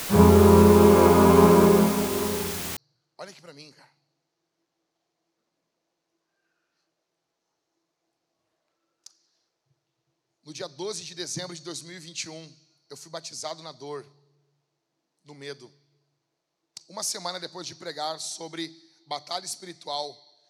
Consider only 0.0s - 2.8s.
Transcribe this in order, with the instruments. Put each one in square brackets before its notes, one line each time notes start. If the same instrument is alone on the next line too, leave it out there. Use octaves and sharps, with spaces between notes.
[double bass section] F2 G3 G#3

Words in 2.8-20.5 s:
olha aqui para mim, cara. No dia 12 de dezembro de 2021, eu fui batizado na dor, no medo. Uma semana depois de pregar sobre batalha espiritual,